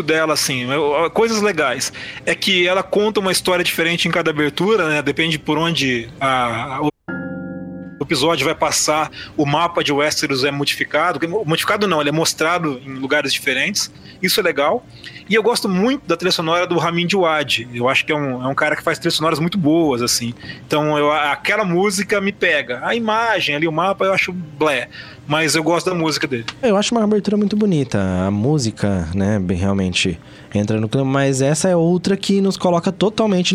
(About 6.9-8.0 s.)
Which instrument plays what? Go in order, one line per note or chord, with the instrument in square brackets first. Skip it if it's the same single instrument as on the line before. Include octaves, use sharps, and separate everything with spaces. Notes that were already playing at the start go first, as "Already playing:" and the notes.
[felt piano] F#1 E3 C4 F6 G#6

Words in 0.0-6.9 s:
dela, assim, eu- coisas legais. É que ela conta uma história diferente em cada abertura, né? Depende por onde a- o